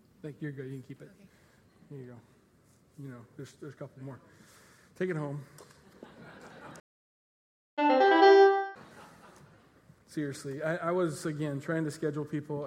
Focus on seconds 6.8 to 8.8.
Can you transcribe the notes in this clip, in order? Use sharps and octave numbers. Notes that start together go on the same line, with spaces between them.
D4
C4
G4
E4
G4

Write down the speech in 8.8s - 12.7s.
Seriously, I, I, was again trying to schedule people.